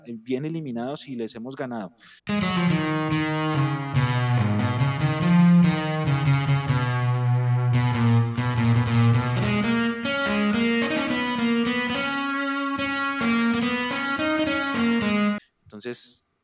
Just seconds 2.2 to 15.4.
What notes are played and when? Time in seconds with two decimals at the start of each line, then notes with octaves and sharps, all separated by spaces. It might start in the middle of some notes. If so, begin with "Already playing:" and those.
2.29 G#3
2.42 F#3
2.56 F3
2.70 D#3
3.12 D#3
3.54 C#3
3.96 B2
4.38 G#2
4.59 B2
4.80 C#3
5.00 D#3
5.22 F3
5.64 D#3
6.07 C#3
6.26 C#3
6.48 C#3
6.69 B2
7.74 B2
7.95 A#2
8.38 B2
8.58 A#2
8.76 B2
8.87 A#2
9.14 B2
9.36 F#3
9.42 G#3
9.64 A#3
10.05 C#4
10.26 G#3
10.54 A#3
10.82 C#4
10.90 D#4
10.97 C#4
11.10 B3
11.38 A#3
11.66 B3
11.90 B3
11.95 C#4
12.79 C#4
13.21 A#3
13.54 A#3
13.63 B3
13.91 C#4
14.19 D#4
14.39 D#4
14.47 C#4
14.74 A#3
15.02 G#3